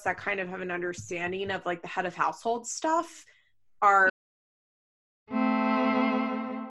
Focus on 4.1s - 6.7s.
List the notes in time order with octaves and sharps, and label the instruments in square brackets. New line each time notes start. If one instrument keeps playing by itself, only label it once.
[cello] A3 C4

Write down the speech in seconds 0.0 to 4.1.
that kind of have an understanding of like the head of household stuff are